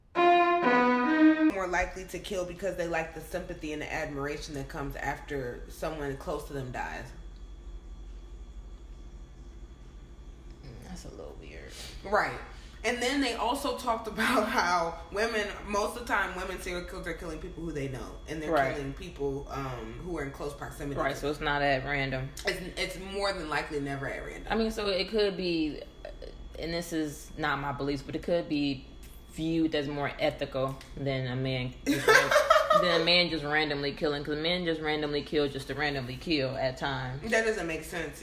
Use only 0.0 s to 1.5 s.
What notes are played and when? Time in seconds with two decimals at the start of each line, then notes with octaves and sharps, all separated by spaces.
0.15 F4
0.62 B3
1.06 D#4